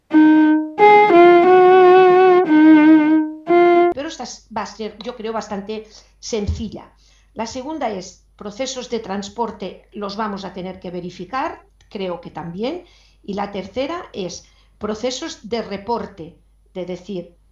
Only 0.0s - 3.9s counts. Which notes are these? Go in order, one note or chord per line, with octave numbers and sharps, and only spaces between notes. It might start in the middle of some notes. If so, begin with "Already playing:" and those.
D#4
G#4
F4
F#4
D#4
F4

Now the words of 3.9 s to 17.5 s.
pero esta va a ser, yo creo, bastante sencilla. La segunda es procesos de transporte, los vamos a tener que verificar, creo que también. Y la tercera es procesos de reporte, de decir,